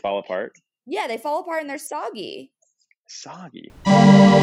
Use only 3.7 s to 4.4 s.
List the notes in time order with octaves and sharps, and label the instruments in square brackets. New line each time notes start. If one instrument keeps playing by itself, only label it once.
[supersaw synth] D3 G3 A#3 B5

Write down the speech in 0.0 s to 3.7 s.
fall apart. Yeah, they fall apart and they're soggy. Soggy,